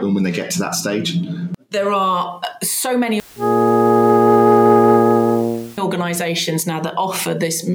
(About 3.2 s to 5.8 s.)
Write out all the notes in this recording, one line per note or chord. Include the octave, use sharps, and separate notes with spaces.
A#2 G#4